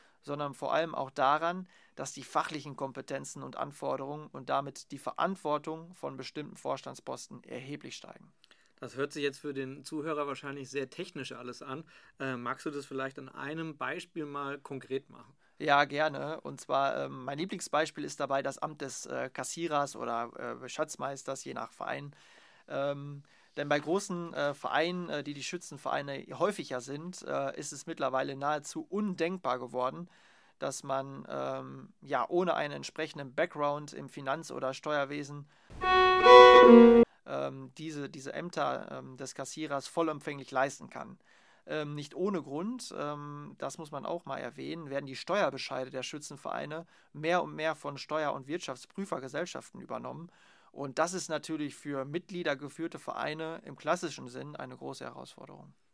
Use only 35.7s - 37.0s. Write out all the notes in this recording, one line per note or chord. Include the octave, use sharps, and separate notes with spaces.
F#4
F#4 B4
A#3